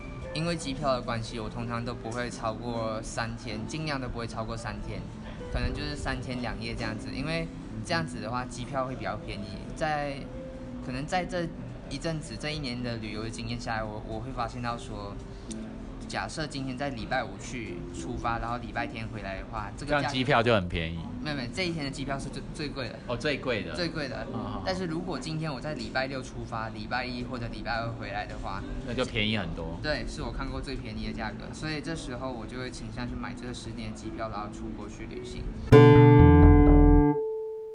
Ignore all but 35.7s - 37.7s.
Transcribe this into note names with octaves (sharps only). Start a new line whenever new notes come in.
B2 D3
B2
E2
E1
E1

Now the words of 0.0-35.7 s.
因为机票的关系，我通常都不会超过三天，尽量都不会超过三天，可能就是三天两夜这样子。因为这样子的话，机票会比较便宜，在可能在这一阵子、这一年的旅游经验下来，我我会发现到说，假设今天在礼拜五去出发，然后礼拜天回来的话，这这个机票就很便宜没有没有，这一天的机票是最最贵的，哦，最贵的最贵的。啊但是如果今天我在礼拜六出发，礼拜一或者礼拜二回来的话，那就便宜很多。对，是我看过最便宜的价格，所以这时候我就会倾向去买这个十年的机票，然后出国去旅行。